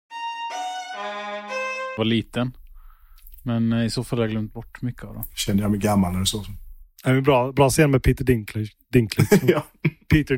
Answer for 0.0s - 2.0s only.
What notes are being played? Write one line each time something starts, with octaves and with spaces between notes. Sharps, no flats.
A#5
F#5
G#3
C5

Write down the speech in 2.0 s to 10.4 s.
var liten. Men eh, i så fall har jag glömt bort mycket av den. Kände jag mig gammal när du sa så. En bra, bra scen med Peter Dinklage. Dinklage. ja, Peter